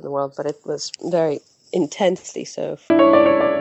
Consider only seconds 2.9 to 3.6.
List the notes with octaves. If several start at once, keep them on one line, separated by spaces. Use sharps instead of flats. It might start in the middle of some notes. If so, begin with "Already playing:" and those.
Already playing: D4 E4
C#5
D5
C#5
D5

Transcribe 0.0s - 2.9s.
in the world, but it was very intensely so